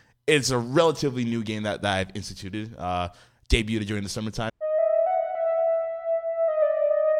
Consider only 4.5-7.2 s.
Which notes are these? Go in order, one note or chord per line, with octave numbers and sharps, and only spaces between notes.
D#5
E5
E5
F#5
F#5
E5
D#5
D5
D5
D#5
D#5